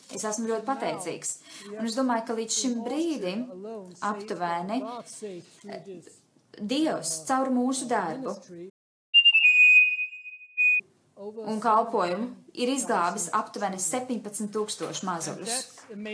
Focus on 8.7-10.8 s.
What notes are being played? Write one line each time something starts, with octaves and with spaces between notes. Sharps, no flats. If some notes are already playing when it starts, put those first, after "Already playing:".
F7
F7
E7
D#7
D#7